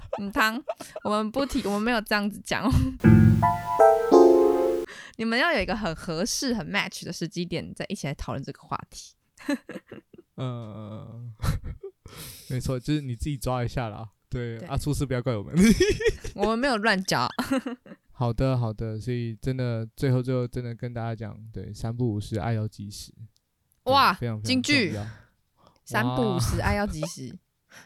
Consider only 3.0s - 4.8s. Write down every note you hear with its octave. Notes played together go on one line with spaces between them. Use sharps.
A#1 F#2 A2 D#3 F3
F5 A5 B5
A4 A#4 E5 G5
C#4 F4 F#4 G#4 A4 C5